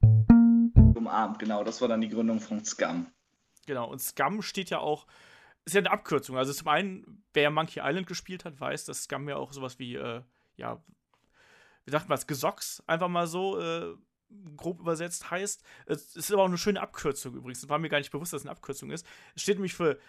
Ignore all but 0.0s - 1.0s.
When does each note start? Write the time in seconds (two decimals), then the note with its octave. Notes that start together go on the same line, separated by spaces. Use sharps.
0.03 A2
0.30 A#3
0.76 A1 F2 B2 A3